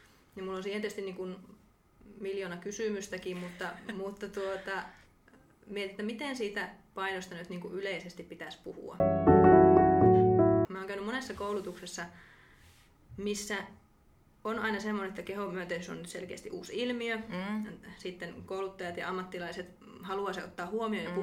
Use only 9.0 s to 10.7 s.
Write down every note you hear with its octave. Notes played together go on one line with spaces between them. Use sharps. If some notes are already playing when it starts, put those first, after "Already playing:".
Already playing: F#2 E3 G3 C#5 E5 F#5
F#2 E3 G3 F#4 A4
F#4
E4
F#4
A2 F#3 F#4
E4